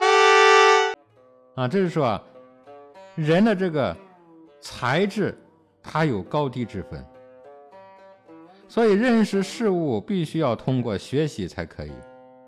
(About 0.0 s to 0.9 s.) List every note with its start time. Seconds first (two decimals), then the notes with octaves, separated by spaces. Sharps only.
0.02 G4 A4 F#5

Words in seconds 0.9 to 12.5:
啊，这是说啊。人的这个才智，它有高低之分，所以认识事物必须要通过学习才可以。